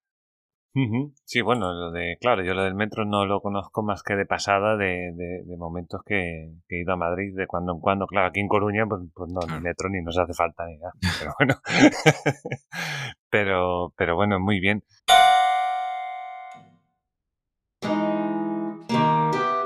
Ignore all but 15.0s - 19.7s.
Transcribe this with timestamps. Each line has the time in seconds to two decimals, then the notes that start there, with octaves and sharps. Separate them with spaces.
15.08 D5 F5 F#5 A#5 C6 D6
17.82 E3 G#3 D#4
18.89 D#3 G3 A#3
19.32 B3 G4 E5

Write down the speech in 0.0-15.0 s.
Sí, bueno, lo de, claro, yo lo del metro no lo conozco más que de pasada, de, de- de momentos que, que he ido a Madrid de cuando en cuando. Claro, aquí en Coruña, pues, pues no, ni metro ni nos hace falta ni nada. Pero bueno, pero, pero bueno, muy bien.